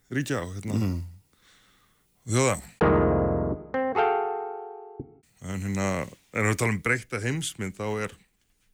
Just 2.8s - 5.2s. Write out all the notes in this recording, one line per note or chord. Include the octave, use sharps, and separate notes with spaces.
C2 F2 C3 D#3 G#3 A#3
C4
F#4 G#4 A4 F5 G5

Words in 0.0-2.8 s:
ríkja á hérna mm þjóða